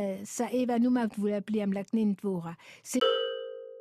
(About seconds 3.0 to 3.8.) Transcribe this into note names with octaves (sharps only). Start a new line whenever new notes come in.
G#4 A#4 C5 E6 F#7